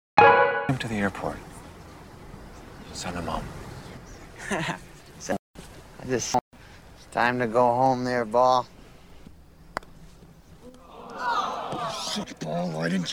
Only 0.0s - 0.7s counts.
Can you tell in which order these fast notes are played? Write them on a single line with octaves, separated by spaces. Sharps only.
G#5 A#4 C#5 B5 B4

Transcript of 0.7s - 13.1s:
him to the airport. Send him home. I just it's time to go home there, ball. Sick Ball, why didn't